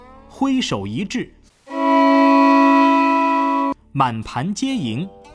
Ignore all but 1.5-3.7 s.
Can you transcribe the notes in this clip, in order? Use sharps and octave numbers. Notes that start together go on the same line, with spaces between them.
C#4 E4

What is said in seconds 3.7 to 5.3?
满盘皆赢，